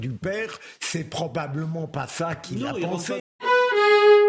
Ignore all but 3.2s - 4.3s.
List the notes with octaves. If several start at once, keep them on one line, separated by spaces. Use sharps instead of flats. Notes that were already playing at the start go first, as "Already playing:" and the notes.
B4
G#4